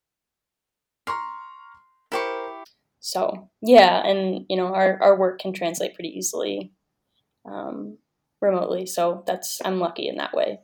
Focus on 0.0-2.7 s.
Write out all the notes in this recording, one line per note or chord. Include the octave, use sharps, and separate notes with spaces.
A#5 C6 C#6 F6
E4 G4 A#4 C5 C#6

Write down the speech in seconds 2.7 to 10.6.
so yeah, and you know, our our work can translate pretty easily um, remotely. So that's I'm lucky in that way.